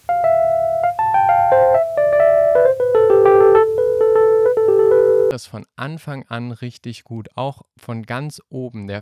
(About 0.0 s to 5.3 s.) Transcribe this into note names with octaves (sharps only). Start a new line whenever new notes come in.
F5
E5
F5
A5
G5
F5
C5
E5
D5
D5
E5
B4
C5
B4
A4
G4
G4
A4
A4
B4
A4
A4
B4
A4
G4
A4
B4